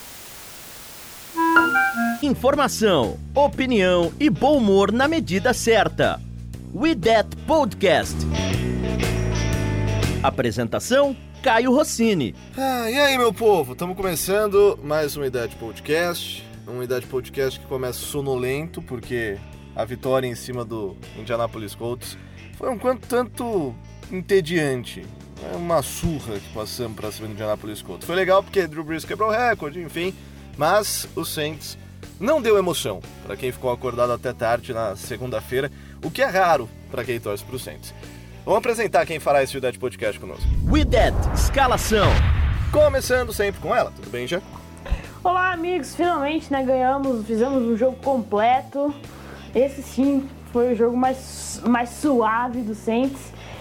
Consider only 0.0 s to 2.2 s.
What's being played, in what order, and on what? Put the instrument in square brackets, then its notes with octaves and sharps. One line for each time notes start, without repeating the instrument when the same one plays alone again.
[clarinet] E4
[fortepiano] F6
[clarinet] G5
A#3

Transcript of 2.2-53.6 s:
Informação, opinião e bom humor na medida certa. We That Podcast. Apresentação Caio Rossini. Ah, e aí, meu povo? Estamos começando mais uma Idade Podcast. Uma Idade Podcast que começa sonolento, porque a vitória em cima do Indianapolis Colts foi um quanto tanto entediante. É uma surra que passamos para cima do Indianapolis Colts. Foi legal porque Drew Brees quebrou o recorde, enfim, mas o Saints não deu emoção para quem ficou acordado até tarde na segunda-feira, o que é raro para quem torce para o Saints. Vamos apresentar quem fará esse Dead Podcast conosco. We Dead, escalação. Começando sempre com ela, tudo bem, já? Olá, amigos, finalmente né, ganhamos, fizemos um jogo completo. Esse sim foi o jogo mais, mais suave do Saints.